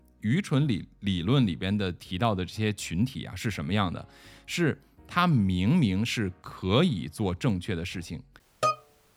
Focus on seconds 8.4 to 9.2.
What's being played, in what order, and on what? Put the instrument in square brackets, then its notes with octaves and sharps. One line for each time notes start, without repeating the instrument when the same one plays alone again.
[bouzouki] D#5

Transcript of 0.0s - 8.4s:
愚蠢理理论里边的提到的这些群体啊，是什么样的？是他明明是可以做正确的事情，